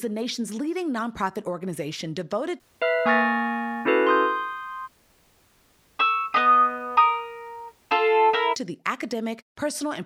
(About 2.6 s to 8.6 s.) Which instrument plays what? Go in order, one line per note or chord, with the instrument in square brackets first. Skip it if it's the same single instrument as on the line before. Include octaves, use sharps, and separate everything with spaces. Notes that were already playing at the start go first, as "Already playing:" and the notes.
[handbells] B4 E5 F6
A#3 G#5 C#6 F6 A6 A#6
C#4 E4 F#4 A4 B4
C6 D#6 G6
[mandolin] C#6 E6
B3 D#5 D#6
A#4 D#6
F4 A4 A5
E4 A#4